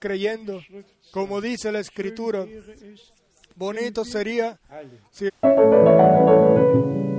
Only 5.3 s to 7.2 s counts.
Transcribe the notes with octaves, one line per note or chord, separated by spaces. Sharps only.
C#4 C#5 E5
A4 C#5
A2
B4 D5
E3 C#5 E5
G3 D5 F#5
B4 D5
C#4
A4 C#5
A2 B4
C#3 B4
C#3
G3